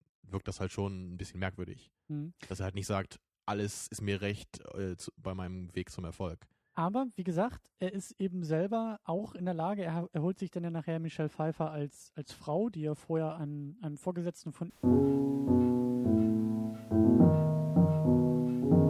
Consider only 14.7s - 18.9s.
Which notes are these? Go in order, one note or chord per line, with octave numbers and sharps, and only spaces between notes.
B2
C#3
B2
A2
A2
B2
D#3
D#3
B2
C#3
D#3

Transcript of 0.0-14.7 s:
wirkt das halt schon ein bisschen merkwürdig. Mhm. Dass er halt nicht sagt, alles ist mir recht äh, zu, bei meinem Weg zum Erfolg. Aber wie gesagt, er ist eben selber auch in der Lage, er, er holt sich dann ja nachher Michelle Pfeiffer als, als Frau, die ja vorher einem, einem Vorgesetzten von